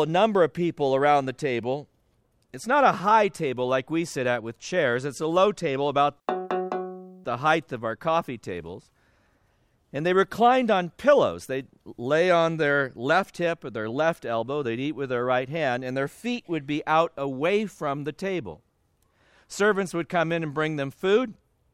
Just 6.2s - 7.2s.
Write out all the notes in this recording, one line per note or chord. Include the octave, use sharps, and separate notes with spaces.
F#3
F#3
F#3